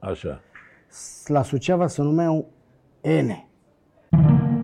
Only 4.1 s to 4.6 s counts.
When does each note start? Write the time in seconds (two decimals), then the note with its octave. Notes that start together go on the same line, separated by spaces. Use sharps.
4.13 E3
4.18 D#3
4.23 D3
4.28 A#3